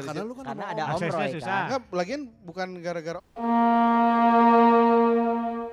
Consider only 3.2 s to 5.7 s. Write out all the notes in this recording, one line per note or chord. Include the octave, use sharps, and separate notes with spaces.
A#3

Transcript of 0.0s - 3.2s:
karena lu kan karena sama ada om. Roy kan. Enggak, lagian bukan gara-gara